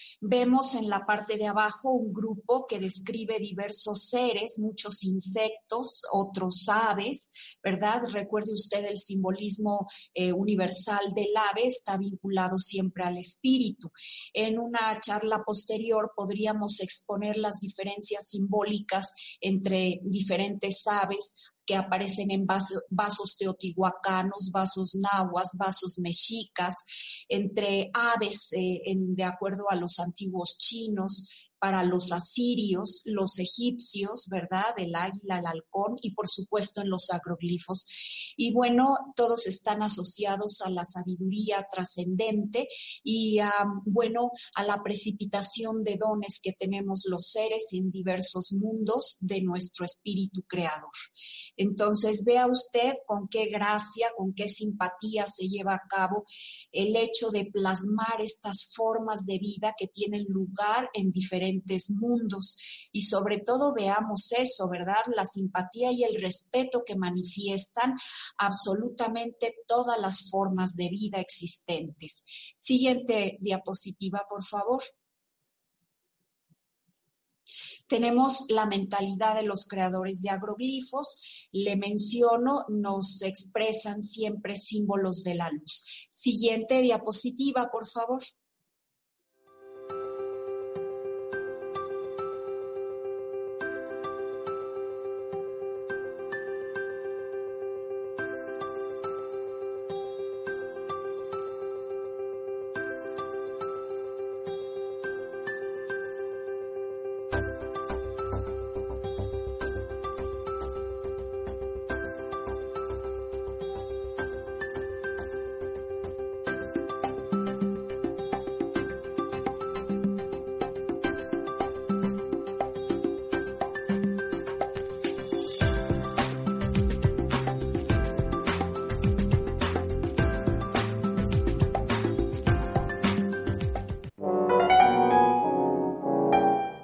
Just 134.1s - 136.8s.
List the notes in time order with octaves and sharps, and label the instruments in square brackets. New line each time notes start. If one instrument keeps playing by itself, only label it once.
[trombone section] G2 D3 F#3
[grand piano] B4
F5
F#5
[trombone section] A#1 A#2 F#3 B3 [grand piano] G5
[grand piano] G#5
[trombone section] F2 C#3 F#3 B3 D#4
C#3 E3 G3 A#3 C#4
[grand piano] G5